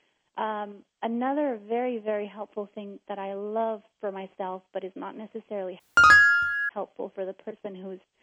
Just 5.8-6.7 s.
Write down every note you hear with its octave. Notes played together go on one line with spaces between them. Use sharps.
F6
D#6
G#6